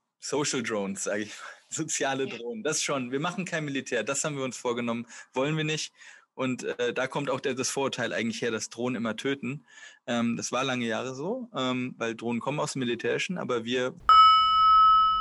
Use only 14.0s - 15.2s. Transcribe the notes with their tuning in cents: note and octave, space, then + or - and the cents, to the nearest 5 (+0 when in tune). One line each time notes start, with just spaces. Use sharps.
E6 -35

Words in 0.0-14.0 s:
Social Drones, sage ich, soziale Drohnen. Das schon. Wir machen kein Militär. Das haben wir uns vorgenommen. Wollen wir nicht. Und äh, da kommt auch der, das Vorurteil eigentlich her, dass Drohnen immer töten. Ähm, das war lange Jahre so, ähm, weil Drohnen kommen aus dem Militärischen, aber wir